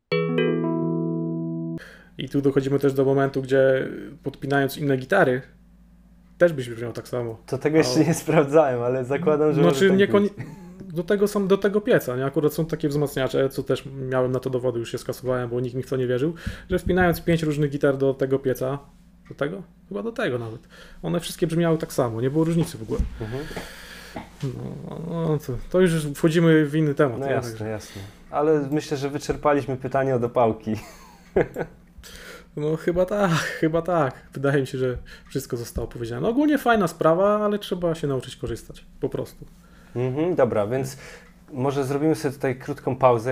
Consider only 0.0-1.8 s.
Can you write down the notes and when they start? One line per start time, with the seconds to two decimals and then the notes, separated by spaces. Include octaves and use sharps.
0.12 E3 G#4 B4
0.29 B3
0.38 F#4 A4
0.47 E4
0.64 E4
0.82 E3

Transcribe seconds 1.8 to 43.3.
I tu dochodzimy też do momentu, gdzie podpinając inne gitary, też byś brzmiał tak samo. To tego jeszcze A- nie sprawdzałem, ale zakładam, że Znaczy może tak nie być. Do tego są do tego pieca, nie? Akurat są takie wzmacniacze, co też miałem na to dowody, już się skasowałem, bo nikt mi w to nie wierzył, że wpinając pięć różnych gitar do tego pieca, do tego? Chyba do tego nawet. One wszystkie brzmiały tak samo, nie było różnicy w ogóle. Mhm. No, no to, to już wchodzimy w inny temat. No jasne, jasne. Ale myślę, że wyczerpaliśmy pytanie o dopałki. No chyba tak, chyba tak. Wydaje mi się, że wszystko zostało powiedziane. No, ogólnie fajna sprawa, ale trzeba się nauczyć korzystać. Po prostu. Mhm, dobra, więc może zrobimy sobie tutaj krótką pauzę.